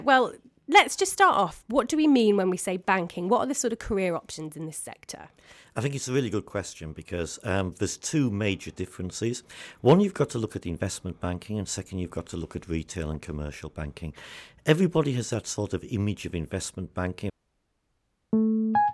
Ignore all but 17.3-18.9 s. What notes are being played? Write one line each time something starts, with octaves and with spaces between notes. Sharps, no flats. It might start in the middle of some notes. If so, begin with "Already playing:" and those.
A3
G#5